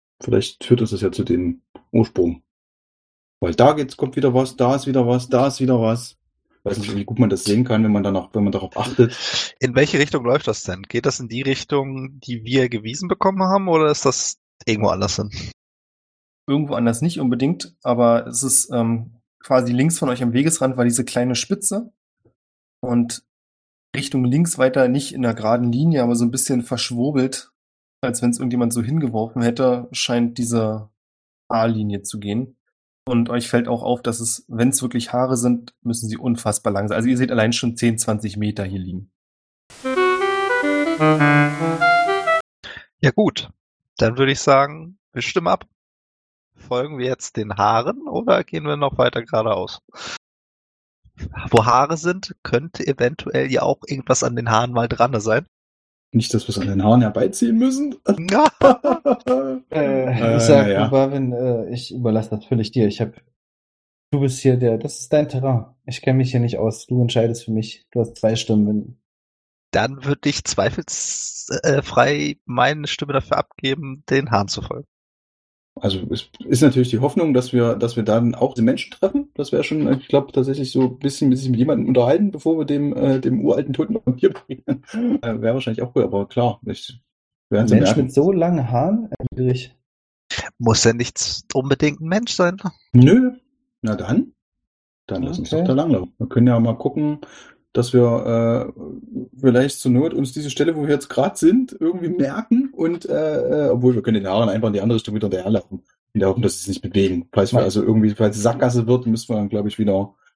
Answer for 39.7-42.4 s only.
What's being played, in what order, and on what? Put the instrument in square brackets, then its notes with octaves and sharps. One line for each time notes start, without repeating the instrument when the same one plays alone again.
[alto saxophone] C4
F#4
G4
B4
D4
E4
D#3
D3
E3
F5
G4
E5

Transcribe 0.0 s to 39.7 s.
vielleicht führt uns das ja zu dem Ursprung. Weil da geht's, kommt wieder was, da ist wieder was, da ist wieder was. Weiß nicht, wie gut man das sehen kann, wenn man danach, wenn man darauf achtet. In welche Richtung läuft das denn? Geht das in die Richtung, die wir gewiesen bekommen haben, oder ist das irgendwo anders hin? Irgendwo anders nicht unbedingt, aber es ist ähm, quasi links von euch am Wegesrand war diese kleine Spitze und Richtung links weiter nicht in einer geraden Linie, aber so ein bisschen verschwurbelt, als wenn es irgendjemand so hingeworfen hätte, scheint diese A-Linie zu gehen. Und euch fällt auch auf, dass es, wenn es wirklich Haare sind, müssen sie unfassbar lang sein. Also ihr seht allein schon 10, 20 Meter hier liegen.